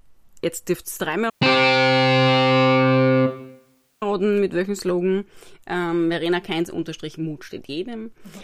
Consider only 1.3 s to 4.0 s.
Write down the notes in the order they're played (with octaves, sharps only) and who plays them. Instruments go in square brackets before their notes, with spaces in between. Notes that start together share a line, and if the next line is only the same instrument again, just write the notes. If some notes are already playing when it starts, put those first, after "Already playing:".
[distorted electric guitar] C4 G4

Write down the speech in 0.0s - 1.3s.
Jetzt dürft ihr dreimal